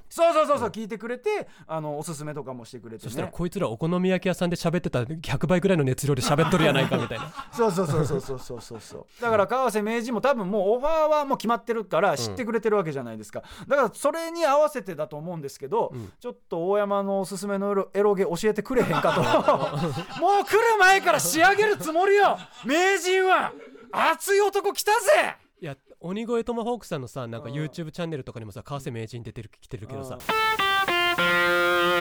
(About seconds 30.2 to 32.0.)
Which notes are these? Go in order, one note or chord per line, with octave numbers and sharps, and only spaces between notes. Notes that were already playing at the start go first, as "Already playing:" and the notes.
A4
G4
F4
F3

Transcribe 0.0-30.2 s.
そうそうそうそう、聞いてくれてあのおすすめとかもしてくれて、ね、そしたらこいつらお好み焼き屋さんで喋ってた100倍ぐらいの熱量で喋っとるやないかみたいな。そ うそうそうそうそうそうそう。だから川瀬名人も多分もうオファーはもう決まってるから知ってくれてるわけじゃないですか、だからそれに合わせてだと思うんですけど、ちょっと大山のおすすめのエロゲ教えてくれへんかと。もう来る前から仕上げるつもりよ。名人は熱い男来たぜ 鬼越トマホークさんのさなんか YouTube チャンネルとかにもさ川瀬名人出てる来てるけどさうん。